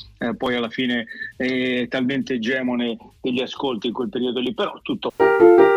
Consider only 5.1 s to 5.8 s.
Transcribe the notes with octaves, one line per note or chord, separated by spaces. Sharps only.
G4 A#4
F4 A4
G4 A#4